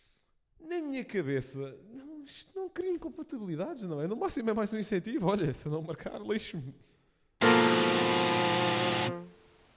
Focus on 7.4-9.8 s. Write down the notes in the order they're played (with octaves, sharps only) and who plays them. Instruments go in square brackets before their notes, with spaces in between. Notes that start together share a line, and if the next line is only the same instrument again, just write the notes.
[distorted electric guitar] G#2 B2 [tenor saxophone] F3 [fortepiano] A#3 [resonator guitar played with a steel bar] F4 A4 A#4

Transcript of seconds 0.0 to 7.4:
Na minha cabeça, não, isto não cria incompatibilidades, não é? No máximo é mais um incentivo. Olha, se eu não marcar, lixo-me.